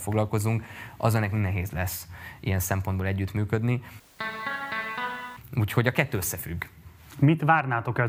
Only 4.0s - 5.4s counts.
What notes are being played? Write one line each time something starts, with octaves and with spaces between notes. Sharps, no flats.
A3
C#4
A3
B3